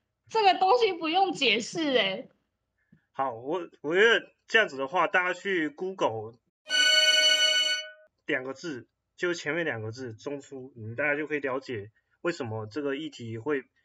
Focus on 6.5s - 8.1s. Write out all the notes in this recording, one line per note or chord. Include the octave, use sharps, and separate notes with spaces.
D#5 F#6 C#7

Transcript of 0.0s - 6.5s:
这个东西不用解释，哎，好，我我觉得这样子的话，大家去 Google